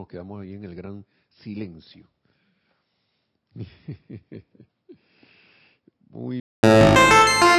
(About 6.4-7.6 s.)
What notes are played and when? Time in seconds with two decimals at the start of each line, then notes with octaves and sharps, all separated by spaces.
6.63 A2
6.80 G#1
6.96 C5
7.11 A4
7.27 C7
7.42 F4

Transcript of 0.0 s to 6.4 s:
nos quedamos ahí en el gran silencio. Muy